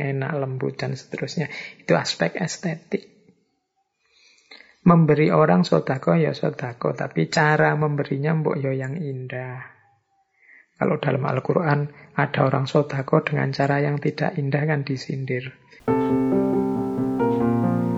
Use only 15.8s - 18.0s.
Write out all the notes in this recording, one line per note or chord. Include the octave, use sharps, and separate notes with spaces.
C3 A4
C3
G3
G3
C3
C3
A#2 A#4
A#2
F3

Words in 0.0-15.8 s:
enak, lembut, dan seterusnya. Itu aspek estetik. Memberi orang sodako ya sodako, tapi cara memberinya mbok yo ya yang indah. Kalau dalam Al-Quran ada orang sodako dengan cara yang tidak indah kan disindir.